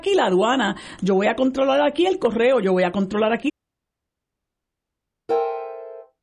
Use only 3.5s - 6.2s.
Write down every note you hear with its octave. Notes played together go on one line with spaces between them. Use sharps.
A4 A#4 C5 E5 G5 G#5